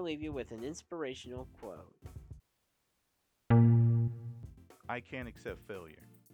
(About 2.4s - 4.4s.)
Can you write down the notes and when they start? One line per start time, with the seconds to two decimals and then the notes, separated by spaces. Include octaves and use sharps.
3.50 A#2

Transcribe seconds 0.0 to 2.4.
leave you with an inspirational quote.